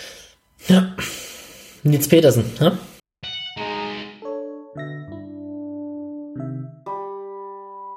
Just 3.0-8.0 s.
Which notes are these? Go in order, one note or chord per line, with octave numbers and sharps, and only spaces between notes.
F#5
G#3 D#4 F#4 A#5
D4 A4 C#5
B2 D3 E5 A#6
G2 D4 E4
C3 D#3 E5
G3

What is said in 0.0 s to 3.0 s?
ja. Nils Petersen, ja?